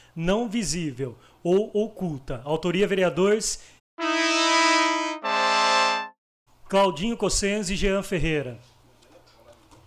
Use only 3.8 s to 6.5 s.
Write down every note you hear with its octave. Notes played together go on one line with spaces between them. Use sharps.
D#4 E4
G#3 C4 C5 D5 E5 A5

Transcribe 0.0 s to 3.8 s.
não visível ou oculta. Autoria vereadores